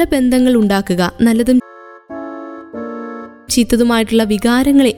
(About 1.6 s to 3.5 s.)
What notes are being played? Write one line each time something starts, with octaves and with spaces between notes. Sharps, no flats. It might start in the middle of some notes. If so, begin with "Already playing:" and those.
Already playing: F4 A4 C#5
C#4 E4 F4 A4 C#5
A#3 D4 F4 A4 C#5